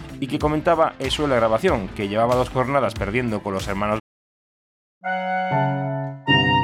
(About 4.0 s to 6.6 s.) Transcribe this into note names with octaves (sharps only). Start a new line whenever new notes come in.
F#3 F5 F#5
C#3 E5 A5
G1 C2 A#5